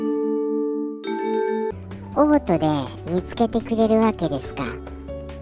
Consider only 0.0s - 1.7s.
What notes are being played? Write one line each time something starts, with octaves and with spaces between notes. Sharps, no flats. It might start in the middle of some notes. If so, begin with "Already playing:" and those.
Already playing: A3 D4 A4
A3 E4 G4
A4
G4
A4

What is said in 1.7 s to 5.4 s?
オートで見つけてくれるわけですか。